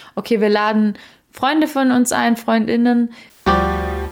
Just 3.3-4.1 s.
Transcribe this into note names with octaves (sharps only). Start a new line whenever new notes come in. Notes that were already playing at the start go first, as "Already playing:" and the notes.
D2 F3 G3 F#4 G4 D5